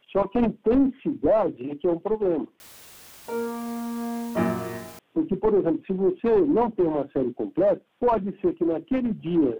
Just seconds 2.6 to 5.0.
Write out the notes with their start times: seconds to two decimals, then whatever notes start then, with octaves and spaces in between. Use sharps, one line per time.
3.28 A#3 A#4
4.35 A#1 F#2 A#2